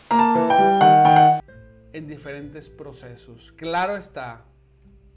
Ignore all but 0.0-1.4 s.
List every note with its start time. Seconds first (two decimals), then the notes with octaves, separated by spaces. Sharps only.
0.11 A#3 A#5
0.19 A5
0.35 E3
0.50 G5
0.58 G3
0.81 D#3 F#5
1.05 D#3 G5
1.16 F#5